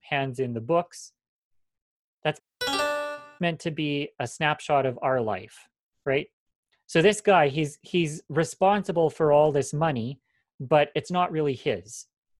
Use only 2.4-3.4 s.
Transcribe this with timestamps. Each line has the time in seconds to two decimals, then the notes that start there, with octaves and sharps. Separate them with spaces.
2.61 B4
2.67 C#4
2.73 G4
2.79 D4